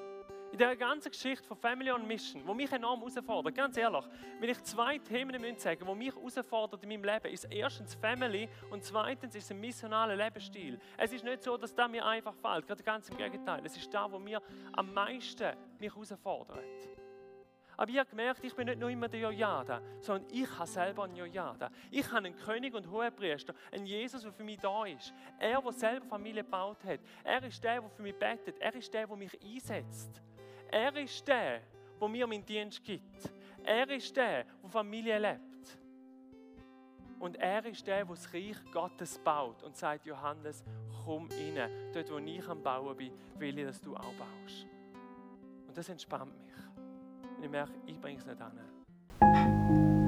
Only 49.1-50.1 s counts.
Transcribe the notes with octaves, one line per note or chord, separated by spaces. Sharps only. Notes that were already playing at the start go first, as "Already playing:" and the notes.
G#1 G#5
G#2
D#3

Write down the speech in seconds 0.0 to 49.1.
in dieser ganzen Geschichte von Family on Mission, die mich enorm herausfordert, ganz ehrlich, wenn ich zwei Themen sagen die mich herausfordern in meinem Leben, ist erstens Family und zweitens ist ein missionaler Lebensstil. Es ist nicht so, dass das mir einfach fällt, gerade ganz im Gegenteil. Es ist da, wo mir am meisten mich herausfordert. Aber ich habe gemerkt, ich bin nicht nur immer der Jojada, sondern ich habe selber einen Jojada. Ich habe einen König und Hohepriester, einen Jesus, der für mich da ist. Er, der selber Familie gebaut hat. Er ist der, der für mich betet. Er ist der, der mich einsetzt. Er ist der, der mir meinen Dienst gibt. Er ist der, der Familie lebt. Und er ist der, der das Reich Gottes baut und sagt, Johannes, komm rein. Dort, wo ich am Bauen bin, will ich, dass du auch baust. Und das entspannt mich. Und ich merke, ich bringe es nicht an.